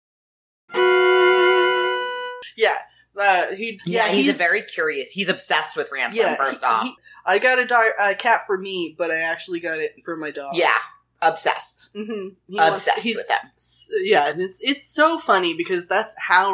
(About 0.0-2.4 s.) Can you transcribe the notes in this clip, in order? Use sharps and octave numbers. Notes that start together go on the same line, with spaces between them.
F#4 B4 F5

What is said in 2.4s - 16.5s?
yeah. Uh, he, Yeah, yeah, he's, a very curious. He's obsessed with Ransom, yeah. first off. he- I got a, dog, a cat for me, but I actually got it for my dog. yeah, obsessed. hmm He obsessed he's, with s- Yeah, and it's it's so funny because that's how